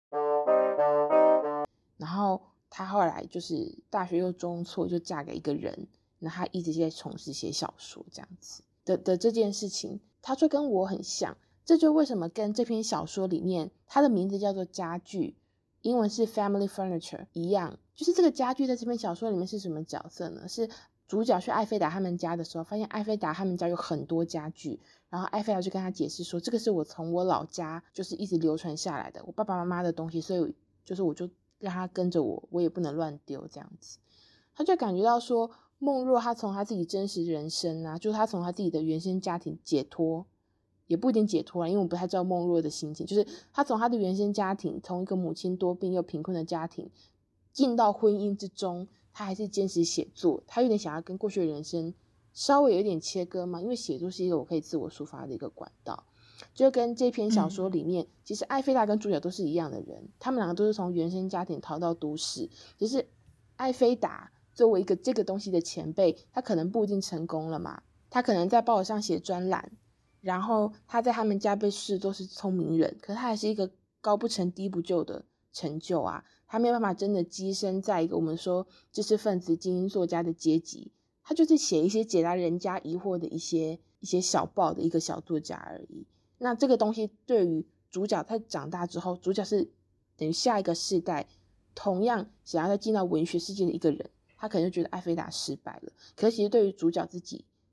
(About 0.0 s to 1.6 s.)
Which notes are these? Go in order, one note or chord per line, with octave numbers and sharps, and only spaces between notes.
D3
G3 C4 D#4
D3
G3 C4 D#4
D3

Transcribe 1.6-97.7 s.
然后他后来就是大学又中辍，就嫁给一个人。那他一直在从事写小说这样子的的这件事情，他说跟我很像，这就为什么跟这篇小说里面他的名字叫做家具，英文是 family furniture 一样，就是这个家具在这篇小说里面是什么角色呢？是主角去艾菲达他们家的时候，发现艾菲达他们家有很多家具，然后艾菲达就跟他解释说，这个是我从我老家就是一直流传下来的，我爸爸妈妈的东西，所以就是我就让他跟着我，我也不能乱丢这样子，他就感觉到说。梦若他从他自己真实人生啊，就是他从他自己的原生家庭解脱，也不一定解脱啊，因为我不太知道梦若的心情。就是他从他的原生家庭，从一个母亲多病又贫困的家庭，进到婚姻之中，他还是坚持写作。他有点想要跟过去的人生稍微有一点切割嘛，因为写作是一个我可以自我抒发的一个管道。就跟这篇小说里面，嗯、其实艾菲达跟主角都是一样的人，他们两个都是从原生家庭逃到都市，只是艾菲达。作为一个这个东西的前辈，他可能不一定成功了嘛。他可能在报纸上写专栏，然后他在他们家被视作是聪明人，可他还是一个高不成低不就的成就啊。他没有办法真的跻身在一个我们说知识分子、精英作家的阶级，他就是写一些解答人家疑惑的一些一些小报的一个小作家而已。那这个东西对于主角，他长大之后，主角是等于下一个世代，同样想要再进到文学世界的一个人。他可能就觉得艾菲达失败了，可是其实对于主角自己，